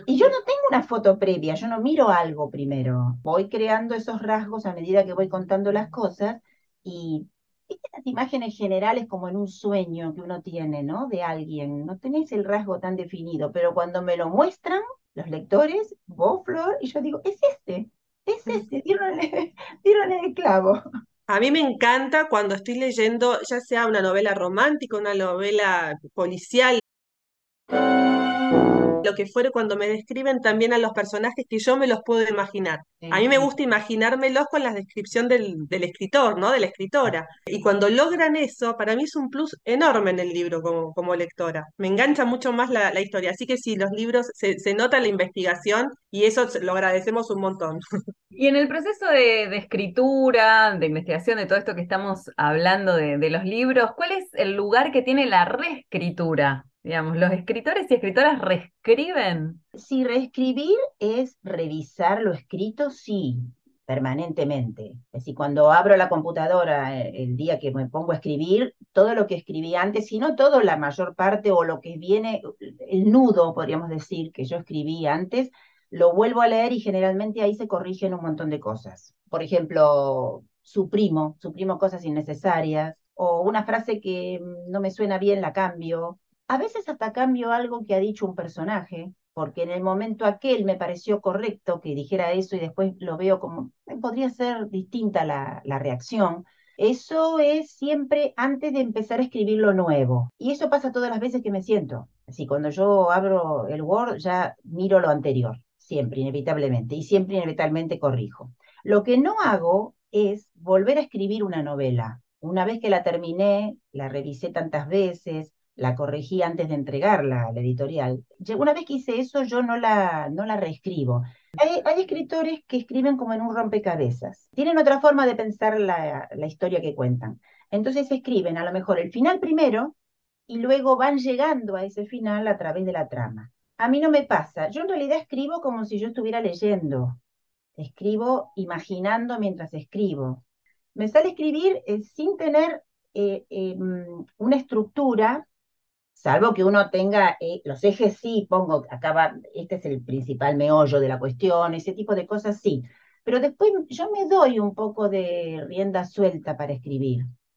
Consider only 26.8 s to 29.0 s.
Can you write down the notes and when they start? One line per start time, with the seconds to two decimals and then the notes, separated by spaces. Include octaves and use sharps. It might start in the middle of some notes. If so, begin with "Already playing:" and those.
27.72 A2 G3 C4 F#5
28.51 B1 E3